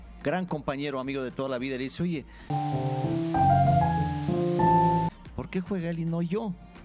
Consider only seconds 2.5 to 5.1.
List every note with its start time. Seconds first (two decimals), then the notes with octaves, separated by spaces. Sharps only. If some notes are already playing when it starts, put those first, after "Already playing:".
Already playing: D3 G5
2.72 C3
3.04 E3
3.34 F#1 G5
3.50 F5
3.65 E2 F5
3.81 G#5
3.97 D3
4.28 F3
4.59 A1 A5